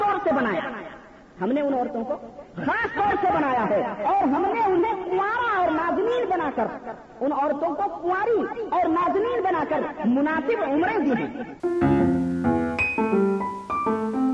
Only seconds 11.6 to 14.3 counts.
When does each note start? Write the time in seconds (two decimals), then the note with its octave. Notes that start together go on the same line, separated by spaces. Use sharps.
11.63 F4
11.81 C#2
12.00 F2
12.44 E2
12.79 D#7
12.98 A3
13.12 G3
13.40 B5
13.70 D6
13.86 A3
14.13 C4